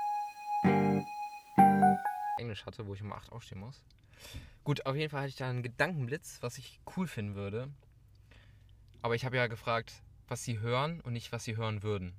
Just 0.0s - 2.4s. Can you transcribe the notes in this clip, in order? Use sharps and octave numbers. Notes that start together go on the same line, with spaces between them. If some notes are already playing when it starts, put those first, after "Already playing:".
Already playing: G#5
G2 D3 G3 A#3
G2 D3 G3 A#3 G5
F#5
G#5